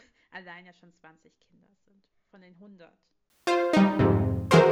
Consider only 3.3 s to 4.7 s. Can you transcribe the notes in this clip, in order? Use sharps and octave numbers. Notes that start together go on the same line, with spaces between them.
F4 C5
G3 D#4
F2 G#2 C3
E3 G#3 F#4 A#4 C5